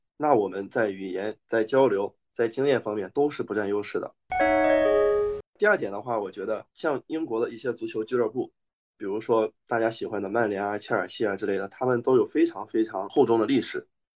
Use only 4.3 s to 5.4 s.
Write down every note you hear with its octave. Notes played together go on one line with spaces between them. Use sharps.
F#5
D#4 C#5 E5
D#5
C#5
G#4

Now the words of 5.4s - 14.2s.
第二点的话，我觉得像英国的一些足球俱乐部，比如说大家喜欢的曼联啊、切尔西啊之类的，他们都有非常非常厚重的历史。